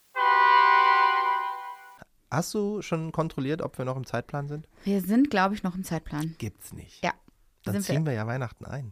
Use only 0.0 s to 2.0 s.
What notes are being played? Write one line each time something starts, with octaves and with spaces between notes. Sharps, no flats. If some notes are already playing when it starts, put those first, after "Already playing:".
F#4 G4 B4 C6